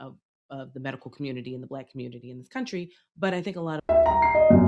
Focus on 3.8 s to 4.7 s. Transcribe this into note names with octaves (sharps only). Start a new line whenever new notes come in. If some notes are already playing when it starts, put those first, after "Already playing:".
E5
A#5
C7
D#5
F#2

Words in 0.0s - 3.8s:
of of the medical community and the black community in this country but i think a lot